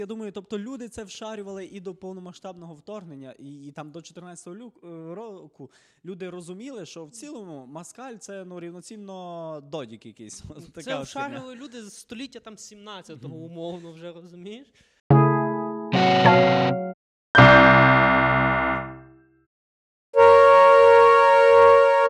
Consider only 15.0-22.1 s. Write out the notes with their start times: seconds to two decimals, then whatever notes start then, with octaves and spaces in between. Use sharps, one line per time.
15.10 C#3 A3 E4 G#4
15.93 C3 F#3 F#4 F#5
16.25 B2 F#3 C#5 F5 A5
17.35 C2 G6
20.16 A#4 C#5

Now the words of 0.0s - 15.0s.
Я думаю, тобто люди це вшарювали і до повномасштабного вторгнення, і, і там до 14-го лю- е, року люди розуміли, що в цілому маскаль це ну рівноцінно додік якийсь. Така Це вшарювали люди з століття там 17-го, умовно, вже розумієш?